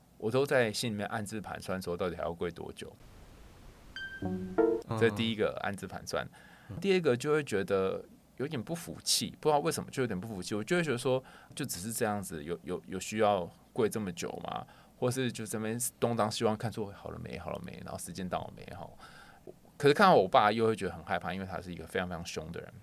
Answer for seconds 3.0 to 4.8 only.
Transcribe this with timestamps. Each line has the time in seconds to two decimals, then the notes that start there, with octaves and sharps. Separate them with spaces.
3.96 G6
4.22 G2 F#3
4.58 A#3 E4 F4 A4 A#4